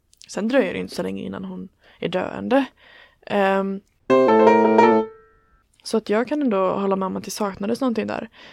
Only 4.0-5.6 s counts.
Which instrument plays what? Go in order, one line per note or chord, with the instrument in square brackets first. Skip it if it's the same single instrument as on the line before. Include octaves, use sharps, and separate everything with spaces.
[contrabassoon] C3 [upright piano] C5
[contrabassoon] A2 [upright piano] A4
[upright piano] C5
A#4
A#4
A#4
[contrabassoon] A#2 [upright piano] A4
[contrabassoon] A2